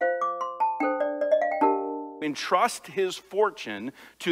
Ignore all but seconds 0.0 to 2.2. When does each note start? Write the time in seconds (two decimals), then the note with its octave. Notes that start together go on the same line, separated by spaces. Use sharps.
0.01 F4 C5 F5
0.21 D6
0.41 C6
0.60 A5
0.80 D4 A4 C5 G5
1.00 D5
1.21 D5
1.31 D#5
1.41 F5
1.51 G5
1.61 D4 G4 A#4 A5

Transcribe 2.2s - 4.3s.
entrust his fortune to